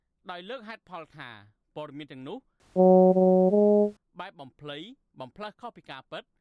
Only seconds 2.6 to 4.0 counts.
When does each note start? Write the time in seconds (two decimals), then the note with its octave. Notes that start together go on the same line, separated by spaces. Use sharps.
2.77 F#3
3.14 F#3
3.51 G#3